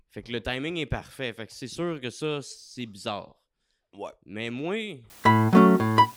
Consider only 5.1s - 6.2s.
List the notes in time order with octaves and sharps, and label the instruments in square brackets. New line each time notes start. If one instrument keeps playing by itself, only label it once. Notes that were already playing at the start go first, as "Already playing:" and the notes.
[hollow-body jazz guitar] A2 B5
F#3 A3 C#4
A2
B5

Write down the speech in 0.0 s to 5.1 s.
Fait que le timing est parfait. Fait que c'est sûr que ça, c'est bizarre. Ouais. Mais moi,